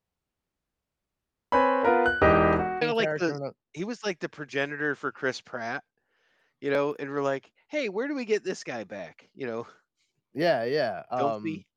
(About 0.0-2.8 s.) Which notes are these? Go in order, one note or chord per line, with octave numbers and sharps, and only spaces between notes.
C4 B4 C#5 G#5 B5
B3 F4 A#4 B4
F#6
E1 E3 D#4 G4 D#5
F#4